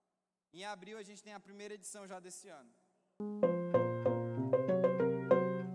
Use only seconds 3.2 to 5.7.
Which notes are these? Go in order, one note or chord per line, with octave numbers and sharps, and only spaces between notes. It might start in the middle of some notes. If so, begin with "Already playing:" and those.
Already playing: G#3
F3 C5
A#2 C5
A#2 C5
C3
C5
F#3 C#5
C5
C3 A#4
F#3 C5